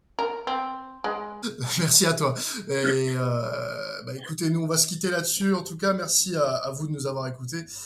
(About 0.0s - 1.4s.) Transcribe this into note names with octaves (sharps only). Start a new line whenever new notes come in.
A#4
C4
G#3